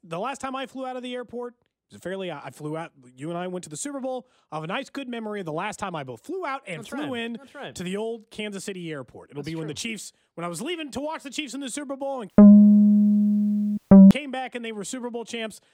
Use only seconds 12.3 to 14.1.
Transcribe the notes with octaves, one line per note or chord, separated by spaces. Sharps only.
G#3
G3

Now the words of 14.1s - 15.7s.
came back and they were Super Bowl champs.